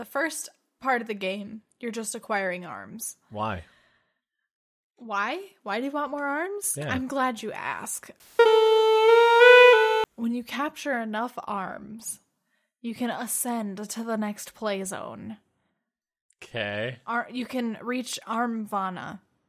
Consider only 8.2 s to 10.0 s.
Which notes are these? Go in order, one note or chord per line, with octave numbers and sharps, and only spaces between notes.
A#4
A4
A#4
B4
A4